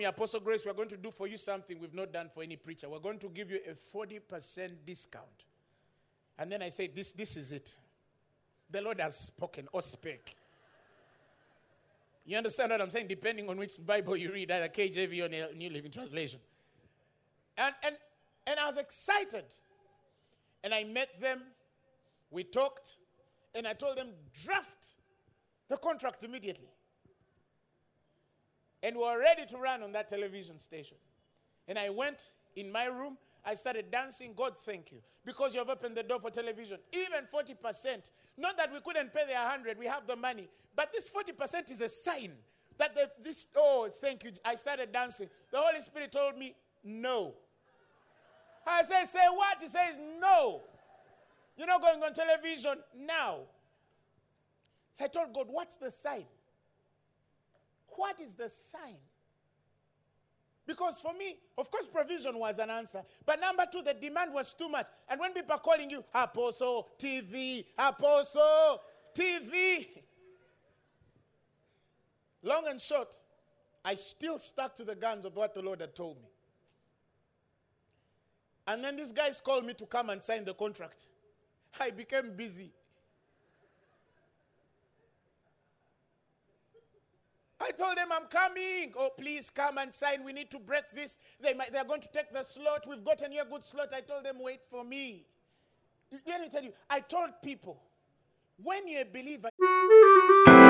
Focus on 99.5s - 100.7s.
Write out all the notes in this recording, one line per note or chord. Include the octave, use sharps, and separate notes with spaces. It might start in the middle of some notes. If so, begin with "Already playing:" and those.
F#4
A4
G4
F#4
G4
F#3 A3 C4 E4 B4